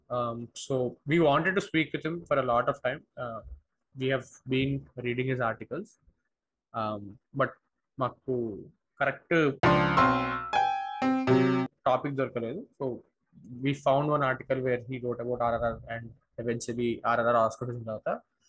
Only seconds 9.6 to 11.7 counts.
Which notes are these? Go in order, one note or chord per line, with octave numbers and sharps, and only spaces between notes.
C#2 F3 D4 C6
B1 C4 C6 E6
G5 G#5
C4
C3 F#3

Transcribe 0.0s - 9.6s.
So we wanted to speak with him for a lot of time. We have been reading his articles. But మాకు కరెక్ట్